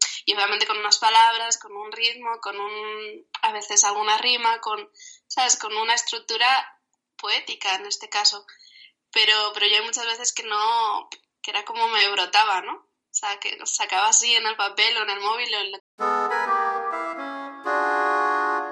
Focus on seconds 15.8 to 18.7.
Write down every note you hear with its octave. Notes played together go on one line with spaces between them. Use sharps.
G#3 B3 A4
A#4 B4 G#5 B5
A#3 G4
E4 E5 F5
C#4
D4 F4 F#4 G#4